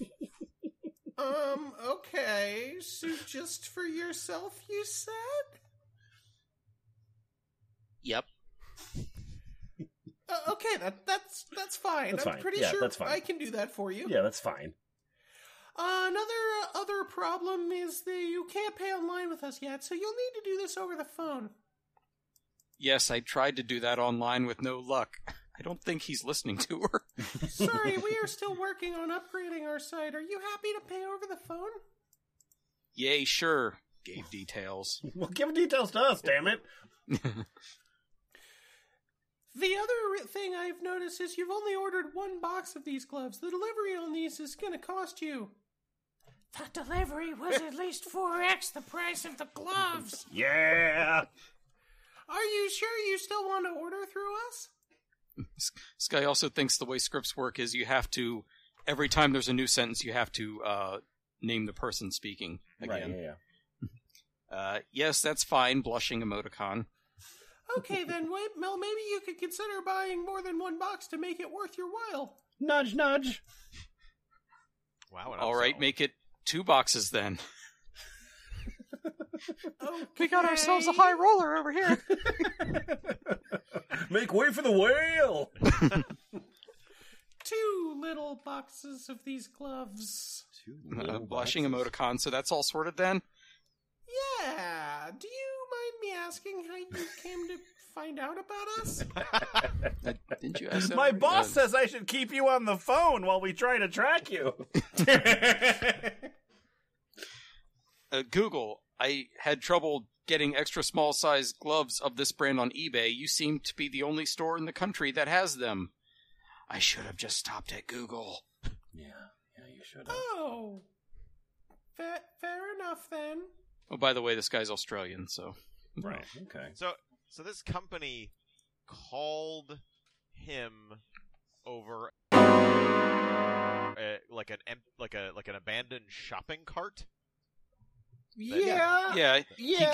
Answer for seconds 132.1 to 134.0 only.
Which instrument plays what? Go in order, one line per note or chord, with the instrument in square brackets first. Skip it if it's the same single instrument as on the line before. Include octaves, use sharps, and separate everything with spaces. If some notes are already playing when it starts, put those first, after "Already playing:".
[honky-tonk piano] G#2 G3 B3 C4 D#4 F#4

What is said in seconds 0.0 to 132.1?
um, okay. So just for yourself, you said? Yep. Uh, okay, that that's that's fine. That's I'm fine. pretty Yeah, sure that's fine. I can do that for you. Yeah, that's fine. Uh, another uh, other problem is that you can't pay online with us yet, so you'll need to do this over the phone. Yes, I tried to do that online with no luck. I don't think he's listening to her. Sorry, we are still working on upgrading our site. Are you happy to pay over the phone? Yay, sure. Gave details. Well, give details to us, damn it. The other thing I've noticed is you've only ordered one box of these gloves. The delivery on these is going to cost you. The delivery was at least 4x the price of the gloves. Yeah. Are you sure you still want to order through us? This guy also thinks the way scripts work is you have to, every time there's a new sentence, you have to uh, name the person speaking Right. again. Yeah. yeah. Uh, yes, that's fine. Blushing emoticon. Okay, then, wait, Mel, maybe you could consider buying more than one box to make it worth your while. Nudge, nudge. Wow. and All right, make it two boxes then. Okay. We got ourselves a high roller over here. Make way for the whale. Two little boxes of these gloves. Uh, blushing emoticon, so that's all sorted then? Yeah. Do you mind me asking how you came to find out about us? Didn't you ask My already? boss Uh, says I should keep you on the phone while we try to track you. uh, Google, I had trouble getting extra small size gloves of this brand on eBay. You seem to be the only store in the country that has them. I should have just stopped at Google. Yeah, yeah, you should oh. Fair, fair enough then. Oh, by the way, this guy's Australian, so. Right. Oh, okay. So, so this company called him over